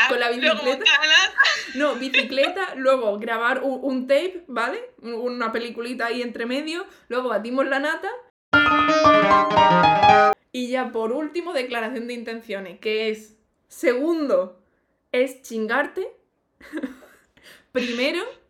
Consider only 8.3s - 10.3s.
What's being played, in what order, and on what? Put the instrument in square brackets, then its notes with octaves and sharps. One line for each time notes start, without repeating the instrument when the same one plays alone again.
[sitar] D4 [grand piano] F6
[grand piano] D#6
[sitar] D4
[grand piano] D#6
[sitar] D#4
[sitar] D4 [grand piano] D6
[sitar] G#3
G3
[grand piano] C6
[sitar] G#3
[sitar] G3 [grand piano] A#5
[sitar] F3
[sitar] D#3 [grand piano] G#5
[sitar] G3
[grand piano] G#5
[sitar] G#3 [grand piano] G5